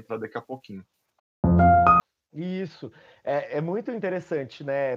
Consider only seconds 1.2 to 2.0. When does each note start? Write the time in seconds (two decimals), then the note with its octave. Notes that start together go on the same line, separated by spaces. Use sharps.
1.44 F2
1.59 F5
1.87 D#6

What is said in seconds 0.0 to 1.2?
entrar daqui a pouquinho.